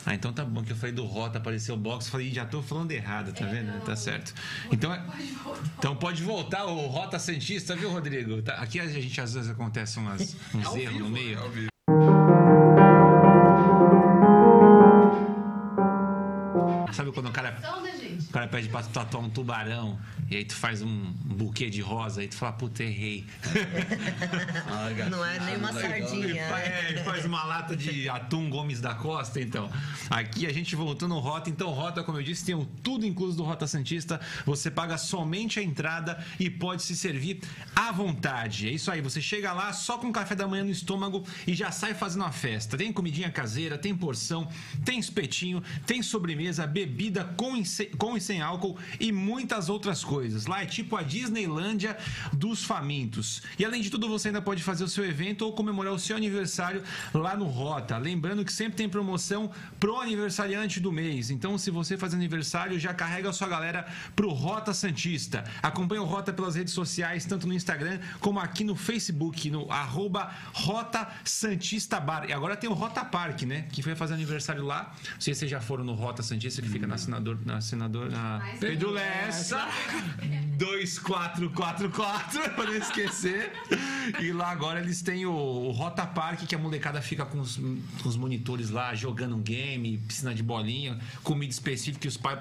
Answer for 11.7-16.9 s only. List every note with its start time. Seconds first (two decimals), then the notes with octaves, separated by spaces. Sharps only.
11.88 D#3
12.08 G3
12.28 F3
12.47 D#3
12.66 F3
12.77 G3
12.90 F3
13.00 G3
13.12 F3
13.23 G3
13.34 F3
13.46 G3
13.58 F3
13.69 G3
13.80 F3
13.92 G3
14.03 F3
14.22 G#3
14.41 A#3
14.61 G#3
14.80 G3
15.78 G3
16.55 F3